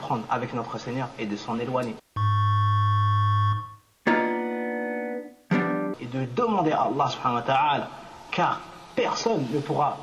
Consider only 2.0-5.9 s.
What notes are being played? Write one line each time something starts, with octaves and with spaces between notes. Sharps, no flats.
G#2 C#6
A#3 B3 D4 D#4 F4
F3 G3 B3 D4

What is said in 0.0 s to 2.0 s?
prendre avec notre Seigneur et de s'en éloigner